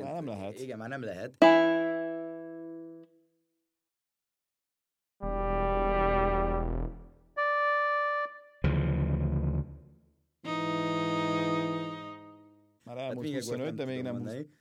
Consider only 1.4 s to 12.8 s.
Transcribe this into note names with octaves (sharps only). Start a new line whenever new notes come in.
E3 E4
E1 G3
D5
D2 C#3 E3 F3
G#2 E3 D#4